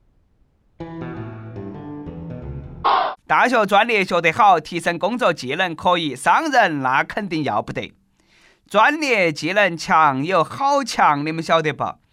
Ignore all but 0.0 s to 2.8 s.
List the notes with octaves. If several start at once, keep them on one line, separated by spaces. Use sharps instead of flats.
E3
B2
A2
G2
D3
E2
B2
C#2
E1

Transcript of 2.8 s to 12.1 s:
大学专业学得好，提升工作技能可以，伤人那肯定要不得。专业技能强有好强，你们晓得不？